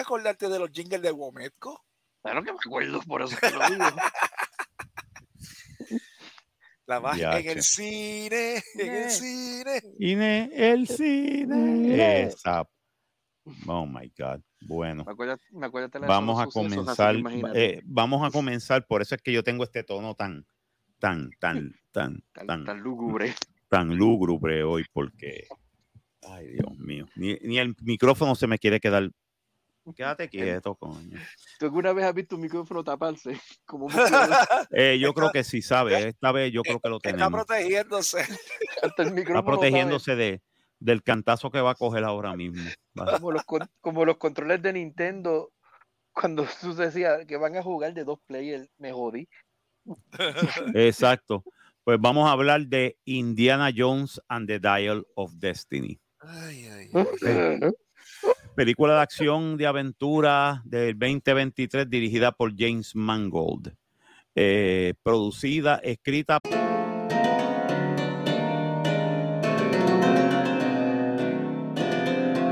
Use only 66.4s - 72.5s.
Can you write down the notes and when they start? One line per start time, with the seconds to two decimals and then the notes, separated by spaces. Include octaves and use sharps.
66.45 G#4
66.51 F3 A3 A#3 D4 A4
67.10 F3 G#3 A#3 C4 D#4 A#4
67.24 B3 B4
67.39 C#4 C#5
67.69 D3 F#3 B3 D4
67.97 D4 D5
68.26 D#3 G3 A#3 D4 D5
68.84 D#3 G#3 C#4 D4 D5
69.43 B2 G#3 A3 C4 A4
69.58 G3 G4
69.73 F#3 F#4
69.81 F4
69.87 F#3 F#4
70.02 C#3 F#3 A#3 C4 C5
70.16 C#4 C#5
70.31 D4 D5
70.45 C4 C5
70.60 B2 G#3 C4 D#4
71.18 D#3 F#3 A3 D4
71.76 C3 F3 G#3 B3 D4 D5
71.92 D4 D5
72.06 C4 C5
72.35 F3 A3 C4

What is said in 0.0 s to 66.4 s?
acordarte de los jingles de Wometco. Claro que me acuerdo, por eso que lo digo. La Ya, en el cine, en el cine. Cine, el cine. Esa. Oh my God. Bueno, Me acuerdo, me acuerdo vamos a comenzar. eh, vamos a comenzar. Por eso es que yo tengo este tono tan, tan, tan, tan, tan, tan, tan lúgubre. tan lúgubre hoy, porque. Ay, Dios mío. Ni, ni el micrófono se me quiere quedar. Quédate quieto, coño. ¿Tú alguna vez has visto un micrófono taparse? Como Eh, yo creo que sí, sabe. Esta vez yo creo que lo Está tenemos. protegiéndose. hasta el Está micrófono protegiéndose de, del cantazo que va a coger ahora mismo. Como los, con- como los controles de Nintendo cuando tú decías que van a jugar de dos players, me jodí. Exacto. Pues vamos a hablar de Indiana Jones and the Dial of Destiny. Ay, ay, ay. Película de acción de aventura del 2023 dirigida por James Mangold. Eh, producida, escrita